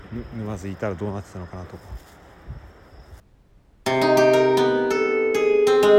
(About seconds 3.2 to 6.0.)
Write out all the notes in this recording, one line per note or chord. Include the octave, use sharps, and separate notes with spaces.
C3
D#4
G4
A#4
B3
A4
G#4
C4
G#3